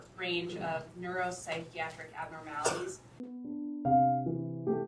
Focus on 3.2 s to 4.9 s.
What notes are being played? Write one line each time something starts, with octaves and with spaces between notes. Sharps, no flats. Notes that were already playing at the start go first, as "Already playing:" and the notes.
Already playing: B3
D4
C3 F5
E3
A3 G4